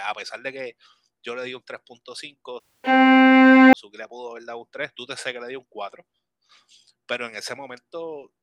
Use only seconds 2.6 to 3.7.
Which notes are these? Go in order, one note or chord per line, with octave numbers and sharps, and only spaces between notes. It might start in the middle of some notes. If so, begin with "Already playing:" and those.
C4